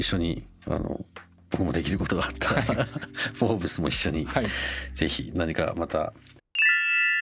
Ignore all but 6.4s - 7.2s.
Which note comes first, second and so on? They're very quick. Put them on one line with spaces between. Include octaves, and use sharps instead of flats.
F7 E7 A6 B6 F6